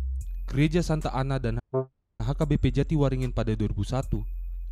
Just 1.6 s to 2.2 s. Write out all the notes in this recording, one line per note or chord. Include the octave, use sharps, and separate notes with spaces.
C3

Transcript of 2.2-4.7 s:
HKBP Jatiwaringin pada 2001,